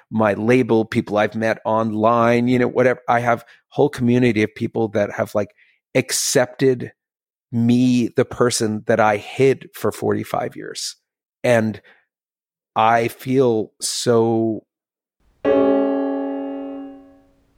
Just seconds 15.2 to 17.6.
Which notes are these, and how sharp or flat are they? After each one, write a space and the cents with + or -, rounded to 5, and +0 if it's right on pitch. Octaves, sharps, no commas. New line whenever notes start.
A3 -45 C#4 -5 G4 -15